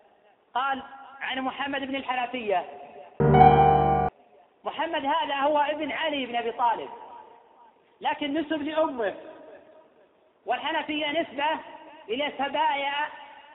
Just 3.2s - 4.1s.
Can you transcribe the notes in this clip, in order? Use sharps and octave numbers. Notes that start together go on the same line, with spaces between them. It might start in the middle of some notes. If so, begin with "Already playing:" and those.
Already playing: D2 D3 G3 A#3
F#5
G5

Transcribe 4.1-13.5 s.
محمد هذا هو ابن علي بن أبي طالب. لكن نسب لأمه. والحنفية نسبة إلى سبايا